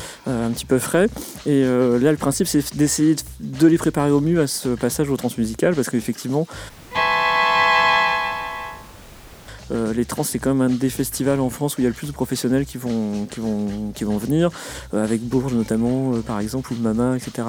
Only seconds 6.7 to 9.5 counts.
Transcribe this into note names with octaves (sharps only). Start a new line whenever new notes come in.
B4 E5 G#5 A5 C6 C#6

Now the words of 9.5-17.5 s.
euh, les trans, c'est quand même un des festivals en France où il y a le plus de professionnels qui vont, qui vont, qui vont venir, avec Bourges notamment, par exemple, ou Mama, etc.